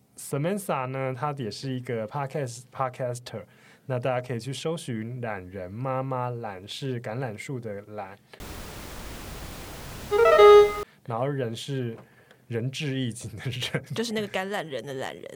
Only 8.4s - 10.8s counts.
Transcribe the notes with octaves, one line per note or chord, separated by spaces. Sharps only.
G#4
A#4
E5
D#5
G#4